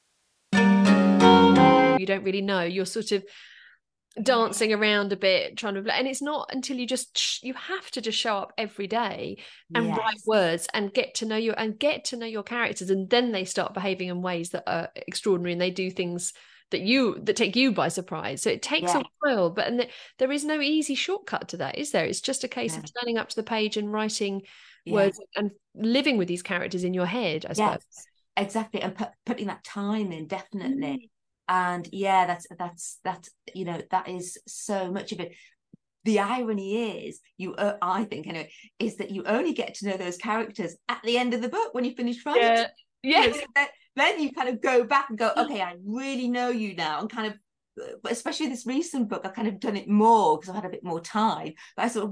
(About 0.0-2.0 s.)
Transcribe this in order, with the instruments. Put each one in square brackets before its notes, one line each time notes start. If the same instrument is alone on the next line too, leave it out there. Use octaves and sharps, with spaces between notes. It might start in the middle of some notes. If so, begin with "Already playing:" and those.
[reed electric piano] G3 [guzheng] A#3 D5 F#5
[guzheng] G#3 C#4 F#4
[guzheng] F#2 B4 F#5 [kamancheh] F#4 A#4
[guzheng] E2 [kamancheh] C4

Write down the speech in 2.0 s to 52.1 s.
you don't really know. You're sort of dancing around a bit trying to and it's not until you just you have to just show up every day and yes. write words and get to know you and get to know your characters and then they start behaving in ways that are extraordinary and they do things that you that take you by surprise so it takes yeah. a while but and the, there is no easy shortcut to that is there it's just a case yeah. of turning up to the page and writing yeah. words and living with these characters in your head i suppose yes, exactly and putting that time in definitely mm and yeah that's that's that's you know that is so much of it. The irony is you uh, i think anyway is that you only get to know those characters at the end of the book when you finish writing. Yeah, yeah. You know, so then, then you kind of go back and go okay i really know you now and kind of but especially this recent book i've kind of done it more because i've had a bit more time but i sort of